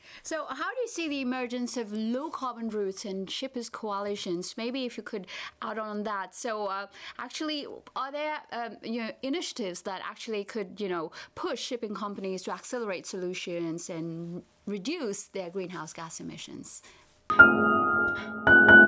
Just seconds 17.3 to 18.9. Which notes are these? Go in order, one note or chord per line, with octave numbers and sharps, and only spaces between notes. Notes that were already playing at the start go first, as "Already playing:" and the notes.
Already playing: D#6
F6
F#6
F#6